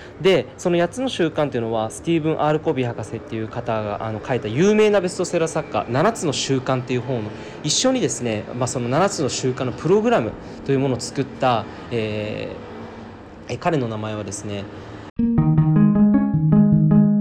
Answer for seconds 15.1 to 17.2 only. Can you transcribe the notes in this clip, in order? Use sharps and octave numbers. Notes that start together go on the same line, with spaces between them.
A#3
D#3
D#3
G#3
G#3
C#4
D#3
G#3
D#3
G#3